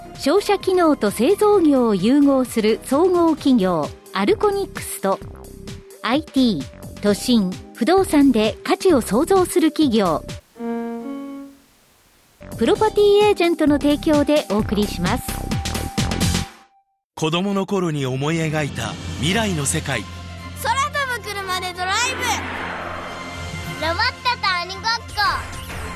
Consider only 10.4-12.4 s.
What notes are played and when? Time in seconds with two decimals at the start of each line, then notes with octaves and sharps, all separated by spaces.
10.58 A#3
11.02 C#4